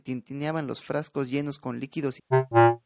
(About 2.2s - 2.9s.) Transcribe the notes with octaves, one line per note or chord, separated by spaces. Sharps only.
C3
A#2